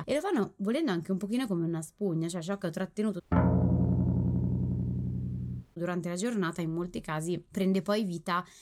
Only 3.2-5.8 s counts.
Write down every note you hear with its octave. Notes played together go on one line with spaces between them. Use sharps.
B1 F2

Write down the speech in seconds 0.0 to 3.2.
E lo fanno volendo anche un pochino come una spugna, cioè ciò che ho trattenuto